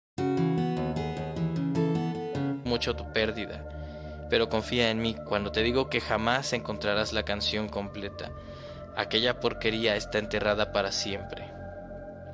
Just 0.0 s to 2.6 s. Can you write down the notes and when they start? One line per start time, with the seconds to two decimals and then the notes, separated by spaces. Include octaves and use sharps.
0.18 C#3 F#4
0.37 E3
0.58 B3
0.77 D#2
0.96 B3 G#4
1.17 D#2
1.36 E3
1.56 C#3
1.75 E3 A4
1.95 B3
2.15 B3
2.35 C#3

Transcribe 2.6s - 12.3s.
mucho tu pérdida. Pero confía en mí cuando te digo que jamás encontrarás la canción completa. Aquella porquería está enterrada para siempre.